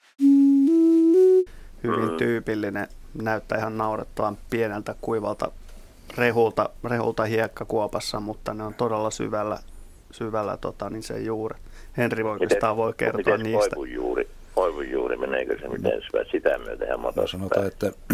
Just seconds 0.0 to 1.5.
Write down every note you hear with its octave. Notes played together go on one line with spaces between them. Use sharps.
C#4
E4
F#4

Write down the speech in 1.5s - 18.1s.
Hyvin Mm. tyypillinen, näyttää ihan naurettavan pieneltä kuivalta rehulta, rehulta hiekkakuopassa, mutta ne on todella syvällä, syvällä tota, niin se juuret. Henri voi oikeastaan voi kertoa miten niistä. Koivun juuri, koivun juuri, meneekö se miten syvä sitä myöten ihan No, matossa sanotaan, että